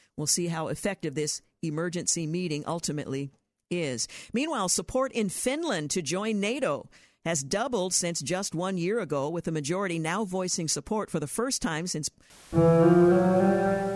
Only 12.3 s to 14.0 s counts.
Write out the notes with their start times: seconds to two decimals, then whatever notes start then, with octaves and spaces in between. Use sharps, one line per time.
12.55 E3
12.83 F3
13.11 F#3
13.40 G3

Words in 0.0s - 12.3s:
We'll see how effective this emergency meeting ultimately is. Meanwhile, support in Finland to join NATO has doubled since just one year ago, with the majority now voicing support for the first time since